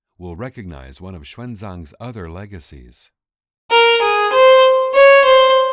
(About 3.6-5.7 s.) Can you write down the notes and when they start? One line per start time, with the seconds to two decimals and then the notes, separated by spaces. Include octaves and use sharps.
3.71 A#4
4.02 G#4
4.33 C5
4.95 C#5
5.25 C5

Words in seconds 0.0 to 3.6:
will recognize one of Xuanzang's other legacies